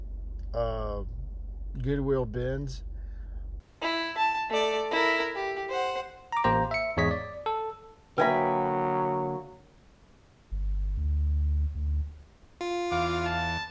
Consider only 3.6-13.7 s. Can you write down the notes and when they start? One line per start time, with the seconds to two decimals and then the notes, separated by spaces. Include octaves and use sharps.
3.82 E4
4.18 A5
4.50 A3 D5
4.91 E4 A#4
5.35 G4
5.69 C5 F#5
6.32 A#5 D6
6.44 A1 A#3 G4 C5 A#5
6.71 E5 C#7
6.97 E2 G#2 G#3 C#5 D#5 B6
7.11 D5
7.46 A4
8.18 D3 F#3 A#3 B4 E5 G5 G#5 B5
10.52 G1
10.97 D2
11.75 D2
12.61 F4
12.91 E2 F5 D6
13.25 A5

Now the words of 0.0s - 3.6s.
uh, Goodwill bins